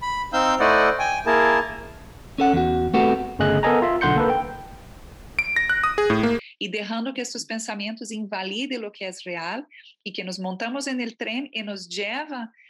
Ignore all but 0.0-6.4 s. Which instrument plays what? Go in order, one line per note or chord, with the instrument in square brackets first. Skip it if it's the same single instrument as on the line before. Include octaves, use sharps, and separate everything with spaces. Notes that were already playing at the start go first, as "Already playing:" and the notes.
[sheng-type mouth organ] B5
C4 D#4 F5 E6 G6
A3 E4 C5 D5 D#5 F#5
G5 G#5
A#3 E4 G#4 A#4 A5
[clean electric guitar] C#4 A4 F#5
E2 F#4
A3 B3 C4 F#4 G4 A4
[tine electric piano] G1 C#3 A3 G#4 D#5 F#6
B3 A4 A#4 D#5 G#5 A#5
F4 E5
B1 D3 F#5 C6 G6 C#7
A#3 A4 B4
G5
[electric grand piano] D7
A#6
F#6
D#6
G#4
A2
A#3